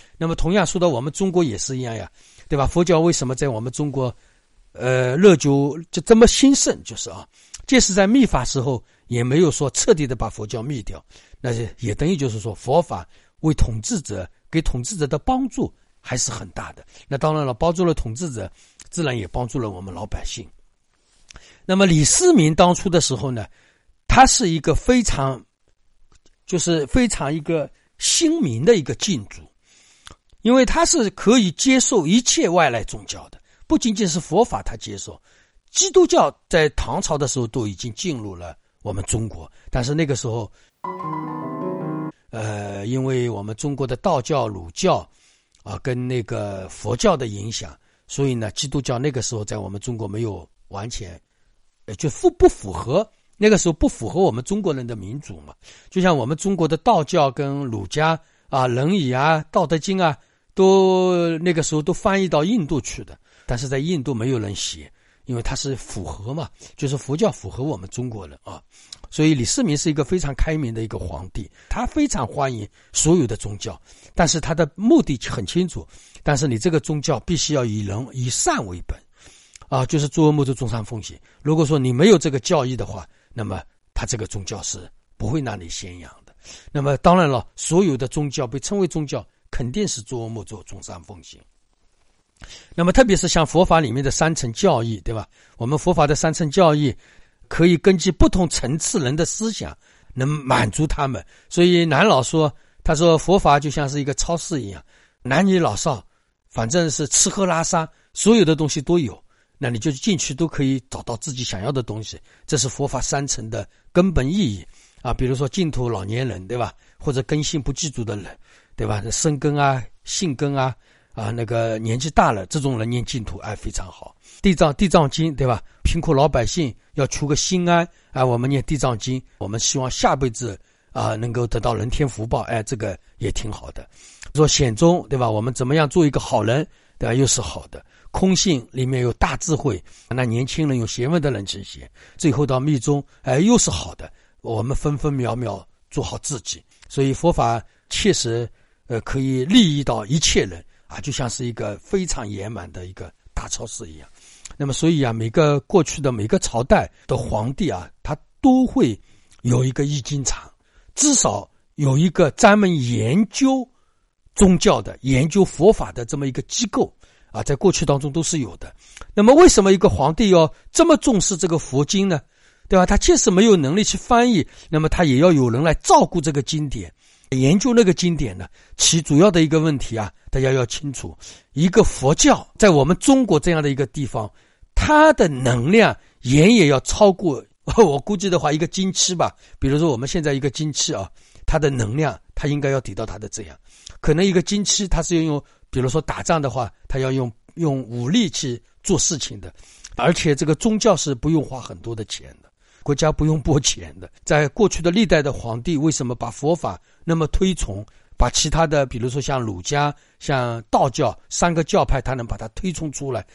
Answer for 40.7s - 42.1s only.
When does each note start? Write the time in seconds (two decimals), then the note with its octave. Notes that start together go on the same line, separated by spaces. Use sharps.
40.84 F#3 B5
40.99 D#3 C6
41.13 B5
41.23 B3 A5
41.42 C3
41.61 F#3
41.81 D#3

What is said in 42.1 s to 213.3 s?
呃，因为我们中国的道教、儒教啊，跟那个佛教的影响，所以呢，基督教那个时候在我们中国没有完全，就符不符合。那个时候不符合我们中国人的民主嘛？就像我们中国的道教跟儒家啊，《仁义》啊，《道德经》啊，都那个时候都翻译到印度去的。但是在印度没有人写，因为它是符合嘛，就是佛教符合我们中国人啊。所以李世民是一个非常开明的一个皇帝，他非常欢迎所有的宗教，但是他的目的很清楚。但是你这个宗教必须要以人以善为本，啊，就是诸恶莫作，众善奉行。如果说你没有这个教义的话，那么，他这个宗教是不会让你宣扬的。那么，当然了，所有的宗教被称为宗教，肯定是作恶莫作，众善奉行。那么，特别是像佛法里面的三层教义，对吧？我们佛法的三层教义，可以根据不同层次人的思想，能满足他们。所以，南老说，他说佛法就像是一个超市一样，男女老少，反正是吃喝拉撒，所有的东西都有。那你就进去都可以找到自己想要的东西，这是佛法三层的根本意义啊。比如说净土老年人，对吧？或者根性不具足的人，对吧？生根啊、性根啊，啊，那个年纪大了，这种人念净土哎非常好。地藏地藏经，对吧？贫苦老百姓要求个心安啊，我们念地藏经，我们希望下辈子啊能够得到人天福报，哎，这个也挺好的。说显宗，对吧？我们怎么样做一个好人，对吧？又是好的。空性里面有大智慧，那年轻人有学问的人去写，最后到密宗，哎，又是好的。我们分分秒秒做好自己，所以佛法确实，呃，可以利益到一切人啊，就像是一个非常圆满的一个大超市一样。那么，所以啊，每个过去的每个朝代的皇帝啊，他都会有一个易经场，至少有一个专门研究宗教的、研究佛法的这么一个机构。啊，在过去当中都是有的。那么，为什么一个皇帝要这么重视这个佛经呢？对吧？他即使没有能力去翻译，那么他也要有人来照顾这个经典，研究那个经典呢？其主要的一个问题啊，大家要清楚：一个佛教在我们中国这样的一个地方，它的能量远远要超过我估计的话，一个经期吧。比如说我们现在一个经期啊，它的能量它应该要抵到它的这样，可能一个经期它是要用。比如说打仗的话，他要用用武力去做事情的，而且这个宗教是不用花很多的钱的，国家不用拨钱的。在过去的历代的皇帝，为什么把佛法那么推崇，把其他的，比如说像儒家、像道教三个教派，他能把它推崇出来？